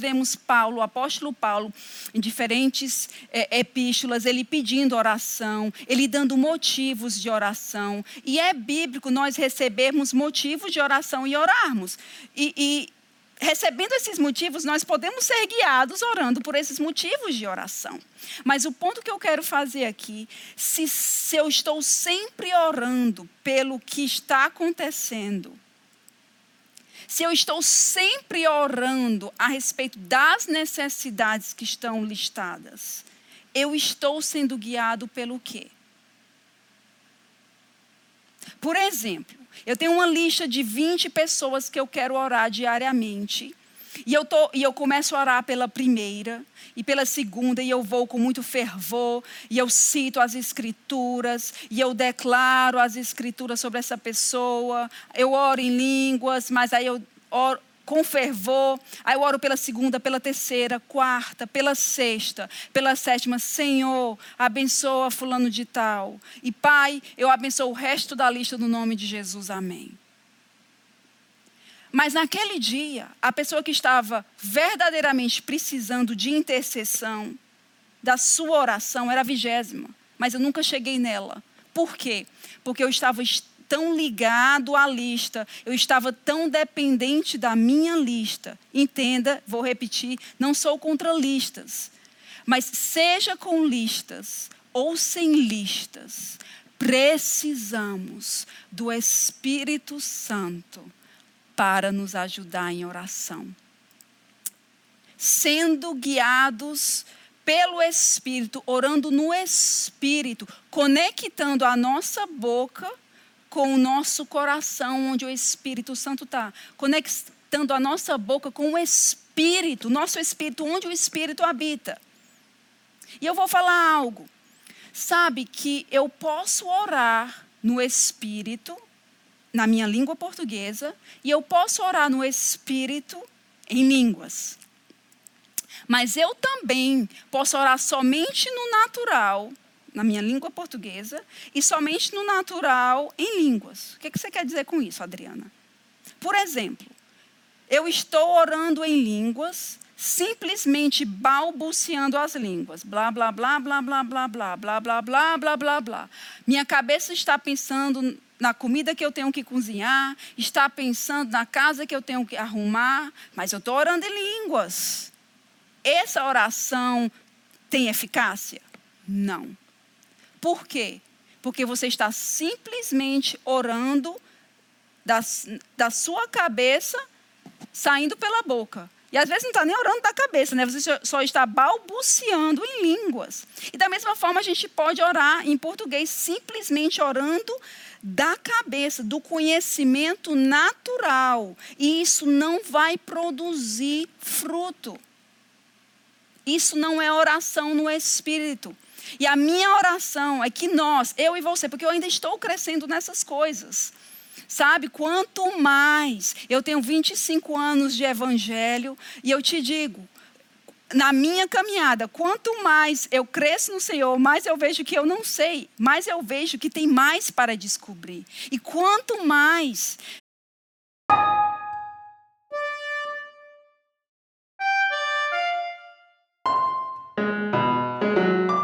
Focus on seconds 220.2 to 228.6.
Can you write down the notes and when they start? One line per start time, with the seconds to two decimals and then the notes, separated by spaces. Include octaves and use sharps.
221.10 G#5 D#6
222.52 D5
224.60 G5
224.91 D5
225.32 F5
226.46 C6
227.18 G#3
227.53 B2
228.01 G#3
228.16 F#3
228.49 D6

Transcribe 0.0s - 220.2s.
vemos Paulo, o apóstolo Paulo, em diferentes é, epístolas, ele pedindo oração, ele dando motivos de oração. E é bíblico nós recebermos motivos de oração e orarmos. E, e recebendo esses motivos, nós podemos ser guiados orando por esses motivos de oração. Mas o ponto que eu quero fazer aqui, se, se eu estou sempre orando pelo que está acontecendo, se eu estou sempre orando a respeito das necessidades que estão listadas, eu estou sendo guiado pelo quê? Por exemplo, eu tenho uma lista de 20 pessoas que eu quero orar diariamente. E eu, tô, e eu começo a orar pela primeira, e pela segunda, e eu vou com muito fervor, e eu cito as escrituras, e eu declaro as escrituras sobre essa pessoa. Eu oro em línguas, mas aí eu oro com fervor. Aí eu oro pela segunda, pela terceira, quarta, pela sexta, pela sétima. Senhor, abençoa fulano de tal. E Pai, eu abençoo o resto da lista no nome de Jesus. Amém. Mas naquele dia, a pessoa que estava verdadeiramente precisando de intercessão, da sua oração, era a vigésima. Mas eu nunca cheguei nela. Por quê? Porque eu estava tão ligado à lista, eu estava tão dependente da minha lista. Entenda, vou repetir, não sou contra listas. Mas seja com listas ou sem listas, precisamos do Espírito Santo para nos ajudar em oração. Sendo guiados pelo Espírito, orando no Espírito, conectando a nossa boca com o nosso coração, onde o Espírito Santo está, conectando a nossa boca com o Espírito, nosso Espírito, onde o Espírito habita. E eu vou falar algo. Sabe que eu posso orar no Espírito na minha língua portuguesa e eu posso orar no Espírito em línguas. Mas eu também posso orar somente no natural, na minha língua portuguesa e somente no natural em línguas. O que, você quer dizer com isso, Adriana? Por exemplo, eu estou orando em línguas, simplesmente balbuciando as línguas. Blá, blá, blá, blá, blá, blá, blá, blá, blá, blá, blá, blá, blá. Minha cabeça está pensando na comida que eu tenho que cozinhar, está pensando na casa que eu tenho que arrumar, mas eu estou orando em línguas. Essa oração tem eficácia? Não. Por quê? Porque você está simplesmente orando da, da sua cabeça saindo pela boca. E às vezes não está nem orando da cabeça, né? Você só está balbuciando em línguas. E da mesma forma a gente pode orar em português simplesmente orando da cabeça, do conhecimento natural. E isso não vai produzir fruto. Isso não é oração no espírito. E a minha oração é que nós, eu e você, porque eu ainda estou crescendo nessas coisas. Sabe, quanto mais eu tenho 25 anos de evangelho e eu te digo, na minha caminhada, quanto mais eu cresço no Senhor, mais eu vejo que eu não sei, mais eu vejo que tem mais para descobrir. E quanto mais